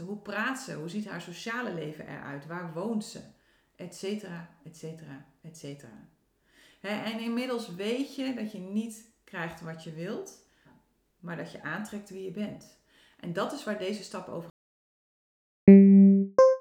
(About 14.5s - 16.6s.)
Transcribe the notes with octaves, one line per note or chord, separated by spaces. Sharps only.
G3
C5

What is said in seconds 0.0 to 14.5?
Hoe praat ze? Hoe ziet haar sociale leven eruit? Waar woont ze? Etcetera, etcetera, etcetera. En inmiddels weet je dat je niet krijgt wat je wilt, maar dat je aantrekt wie je bent. En dat is waar deze stap over